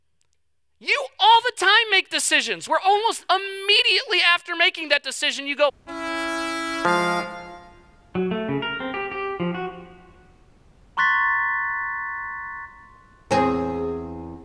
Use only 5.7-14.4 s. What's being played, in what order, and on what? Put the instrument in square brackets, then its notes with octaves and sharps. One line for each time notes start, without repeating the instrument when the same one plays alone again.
[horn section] C#4 E4
[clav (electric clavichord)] F3 [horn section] G#3 F5
[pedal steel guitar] F#3
A3
C#3
A#4
C4
G4
G4
F3
F#4
[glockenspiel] A#5 C6 C#6 F#6 A6 B6
[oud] E2 C4 G#4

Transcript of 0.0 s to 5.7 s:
You all the time make decisions where almost immediately after making that decision, you go,